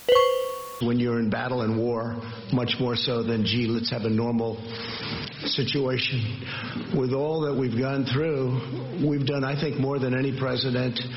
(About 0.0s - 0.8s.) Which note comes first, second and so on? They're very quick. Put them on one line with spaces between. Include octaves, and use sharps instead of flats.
B4 C5 C#6